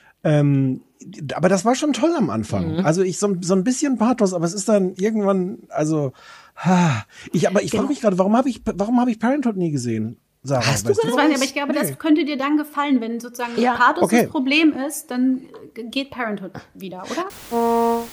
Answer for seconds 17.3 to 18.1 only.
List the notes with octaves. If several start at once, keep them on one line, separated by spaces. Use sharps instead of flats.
A#3